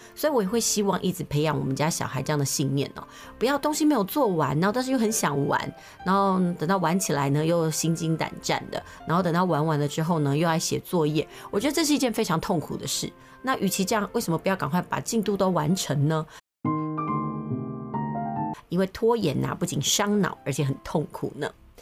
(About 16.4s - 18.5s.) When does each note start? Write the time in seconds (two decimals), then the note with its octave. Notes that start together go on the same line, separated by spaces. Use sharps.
16.64 D#3 C6
16.98 D6
17.08 D2 C6
17.50 C3
17.93 D2 A#5
18.15 F5
18.25 G5
18.36 D#3 A5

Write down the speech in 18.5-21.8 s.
因为拖延呐，不仅伤脑，而且很痛苦呢。